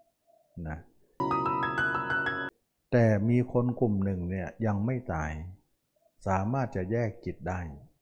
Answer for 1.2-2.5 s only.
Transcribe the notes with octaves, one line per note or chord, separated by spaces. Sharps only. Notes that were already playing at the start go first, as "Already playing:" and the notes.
Already playing: C#2 B2 F#3 C#4 E4 A#5 B5
D#6
E6
G#6
F#6
E6
F#6
G#6